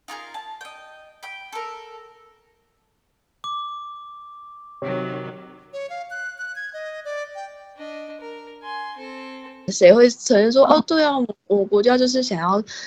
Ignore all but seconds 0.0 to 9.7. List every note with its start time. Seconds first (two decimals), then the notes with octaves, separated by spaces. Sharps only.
0.08 D#4 F4 G#4 A#4
0.34 A5
0.61 D#5 G5
1.23 G5 B5
1.52 A4 A#4
3.44 D6
4.82 C3 D#3 F#3 C#5
5.73 C#5
5.90 F5
6.10 F#6
6.38 F#6
6.56 G#6
6.74 D#5
7.05 D5
7.35 G5
7.77 D4 D#5
8.20 A#4
8.62 G#5 C6
8.97 C4 A4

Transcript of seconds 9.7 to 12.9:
谁会承认说哦？对啊，我国家就是想要，